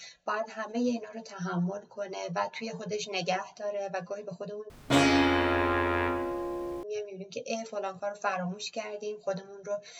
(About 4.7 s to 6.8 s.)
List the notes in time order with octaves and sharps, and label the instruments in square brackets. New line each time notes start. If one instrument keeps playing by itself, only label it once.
[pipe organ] F2 [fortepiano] C#3 [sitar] G#3 A#3 C#4 [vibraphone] F4 B4